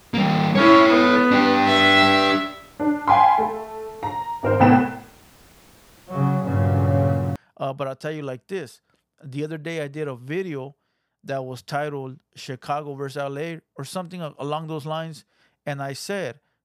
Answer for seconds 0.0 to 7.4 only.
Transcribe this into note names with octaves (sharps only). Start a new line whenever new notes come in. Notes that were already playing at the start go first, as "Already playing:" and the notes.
G3 A#3
C#4 E4 A4 C#5
B3
D4 G4
E5
D4
F5 G5 G#5 B5 C6
A3
A#5
G#1 A#4 C5
C2 A2 B3 G5 E7
C#3 F#3
G2 A#2 C#3 F#3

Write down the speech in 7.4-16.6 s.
Uh, but I'll tell you like this. The other day I did a video that was titled Chicago versus LA or something along those lines. And I said,